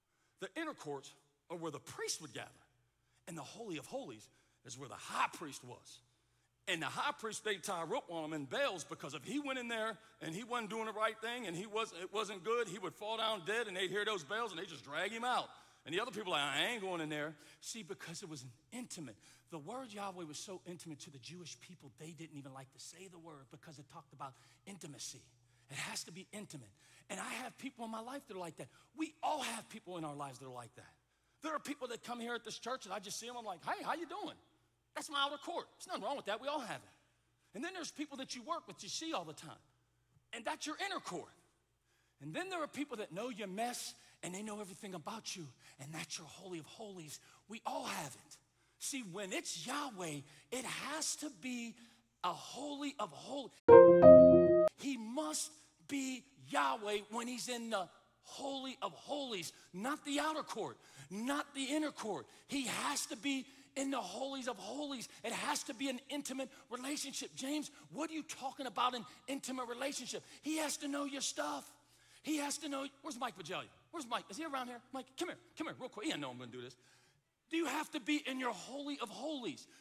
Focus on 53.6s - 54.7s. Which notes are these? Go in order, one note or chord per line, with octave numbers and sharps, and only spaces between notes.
A#4
F3 C5
F3
F2 D#5
F2
F3
F3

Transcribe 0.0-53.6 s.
The inner courts are where the priest would gather, and the Holy of Holies is where the high priest was. And the high priest, they tie a rope on him in bells because if he went in there and he wasn't doing the right thing and he was, it wasn't good, he would fall down dead and they'd hear those bells and they'd just drag him out. And the other people like, I ain't going in there. See, because it was an intimate. The word Yahweh was so intimate to the Jewish people, they didn't even like to say the word because it talked about intimacy. It has to be intimate. And I have people in my life that are like that. We all have people in our lives that are like that. There are people that come here at this church and I just see them, I'm like, hey, how you doing? That's my outer court. There's nothing wrong with that. We all have it. And then there's people that you work with, you see all the time. And that's your inner court. And then there are people that know your mess and they know everything about you. And that's your holy of holies. We all have it. See, when it's Yahweh, it has to be a holy of holy.